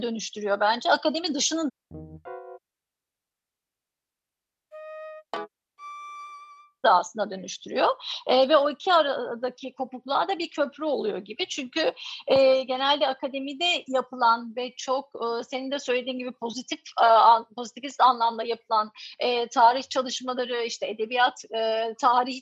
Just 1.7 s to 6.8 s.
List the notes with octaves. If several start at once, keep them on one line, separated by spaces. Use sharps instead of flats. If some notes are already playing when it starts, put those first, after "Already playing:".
E2 D#3
F#4 B4 C5 F5
D#5
E3 G#3
D6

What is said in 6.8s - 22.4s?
da aslında dönüştürüyor. E, ve o iki aradaki kopukluğa da bir köprü oluyor gibi. Çünkü e, genelde akademide yapılan ve çok e, senin de söylediğin gibi pozitif e, pozitivist anlamda yapılan e, tarih çalışmaları işte edebiyat e, tarihi